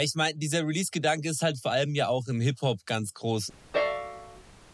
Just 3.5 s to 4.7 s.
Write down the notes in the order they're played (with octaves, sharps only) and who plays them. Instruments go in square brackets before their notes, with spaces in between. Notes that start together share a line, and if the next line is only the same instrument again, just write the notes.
[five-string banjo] F#4 A4 D5 E5 F5